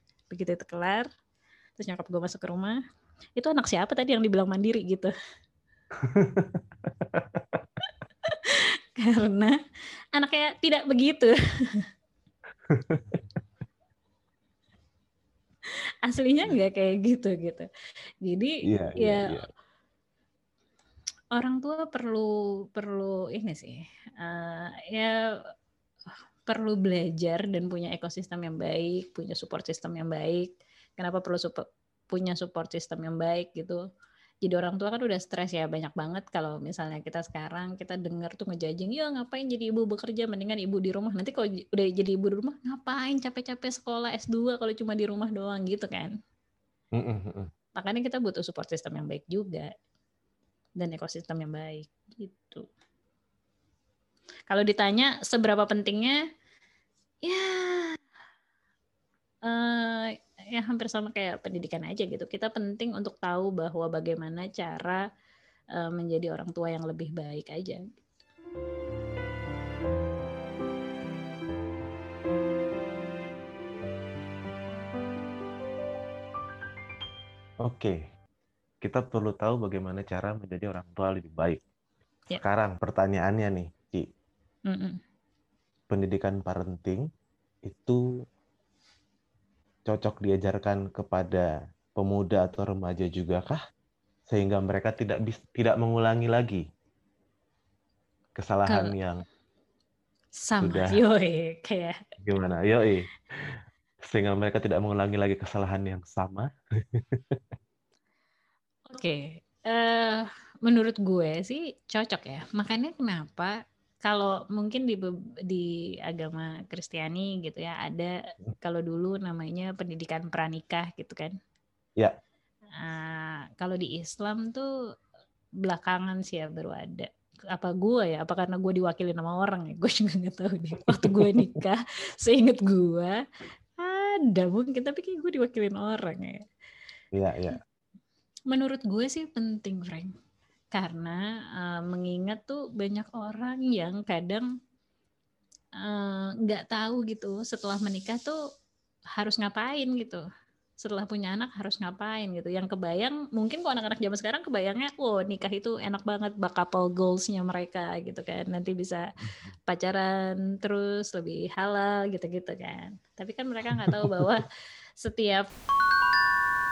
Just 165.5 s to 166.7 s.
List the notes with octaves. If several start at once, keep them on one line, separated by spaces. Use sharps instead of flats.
C#6
F#6
G6
B5
A6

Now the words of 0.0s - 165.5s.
Begitu itu kelar terus nyokap gue masuk ke rumah. Itu anak siapa tadi yang dibilang mandiri gitu? Karena anaknya tidak begitu. Aslinya nggak kayak gitu gitu. Jadi yeah, ya yeah, yeah. Orang tua perlu perlu ini sih uh, ya perlu belajar dan punya ekosistem yang baik punya support system yang baik. Kenapa perlu support, punya support system yang baik gitu? Jadi orang tua kan udah stres ya banyak banget kalau misalnya kita sekarang kita dengar tuh ngejajing ya ngapain jadi ibu bekerja? Mendingan ibu di rumah. Nanti kalau udah jadi ibu di rumah ngapain capek-capek sekolah S2 kalau cuma di rumah doang? Gitu kan. Makanya kita butuh support system yang baik juga dan ekosistem yang baik gitu kalau ditanya seberapa pentingnya ya uh, ya hampir sama kayak pendidikan aja gitu. Kita penting untuk tahu bahwa bagaimana cara uh, menjadi orang tua yang lebih baik aja. Oke, kita perlu tahu bagaimana cara menjadi orang tua lebih baik. Ya. Sekarang pertanyaannya nih, Ci. Mm -mm. Pendidikan parenting itu cocok diajarkan kepada pemuda atau remaja juga kah sehingga mereka tidak bis, tidak mengulangi lagi kesalahan Kalo yang sama sudah yoi kayak gimana yoi sehingga mereka tidak mengulangi lagi kesalahan yang sama okay. uh, eh, menurut gue sih cocok ya makanya kenapa kalau mungkin di di agama Kristiani gitu ya ada kalau dulu namanya pendidikan pranikah gitu kan. Ya. Nah, kalau di Islam tuh belakangan sih ya baru ada. Apa gue ya? Apa karena gue diwakili sama orang ya? Gue juga nggak tahu deh. Waktu gue nikah, seinget gue ada mungkin tapi kayak gue diwakilin orang ya. Iya iya. Menurut gue sih penting Frank. Karena uh, mengingat tuh banyak orang yang kadang eh, nggak uh, tahu gitu setelah menikah tuh harus ngapain gitu. Setelah punya anak harus ngapain gitu. Yang kebayang mungkin kok anak-anak zaman sekarang kebayangnya wow nikah itu enak banget bak couple goalsnya mereka gitu kan. Nanti bisa pacaran terus lebih halal gitu-gitu kan. Tapi kan mereka nggak tahu bahwa setiap